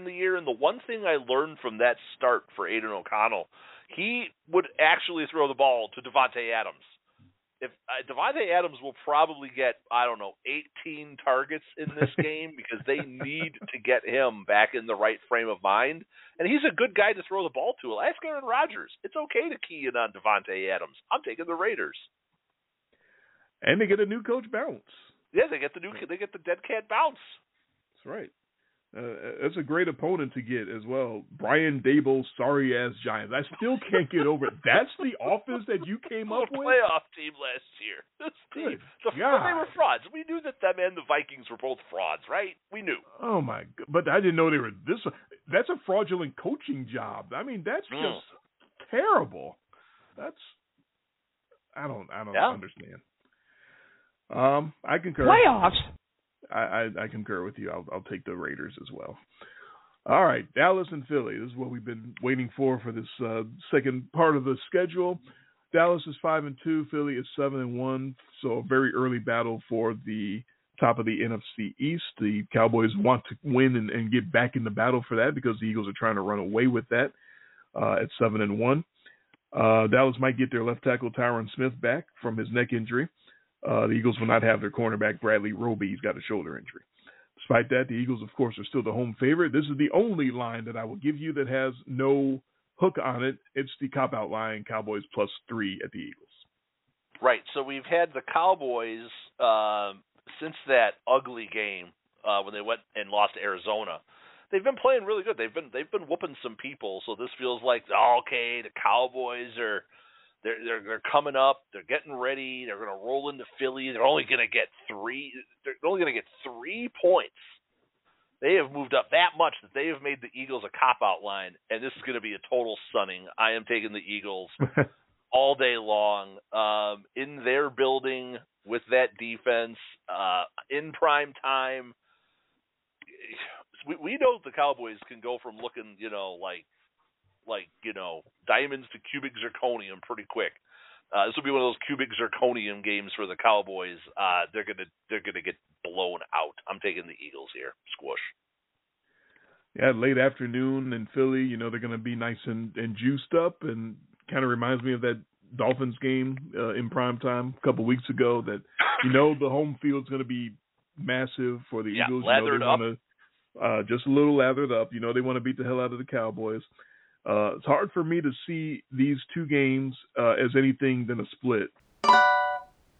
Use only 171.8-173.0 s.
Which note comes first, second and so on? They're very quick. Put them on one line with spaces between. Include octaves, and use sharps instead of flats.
D5 B5 F#5